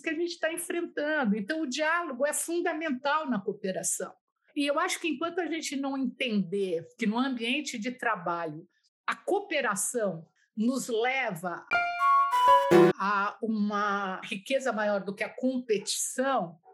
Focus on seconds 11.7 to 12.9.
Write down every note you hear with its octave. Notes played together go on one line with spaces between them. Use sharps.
F5 F6 D7
C#6
B5
C#5
E3 G3 F4 F#4